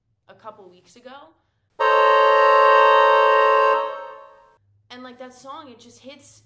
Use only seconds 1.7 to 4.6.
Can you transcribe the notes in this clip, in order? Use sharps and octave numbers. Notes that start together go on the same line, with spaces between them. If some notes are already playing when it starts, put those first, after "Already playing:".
A4 C5 C#5 D#5 A#5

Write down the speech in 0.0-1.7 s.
a couple weeks ago.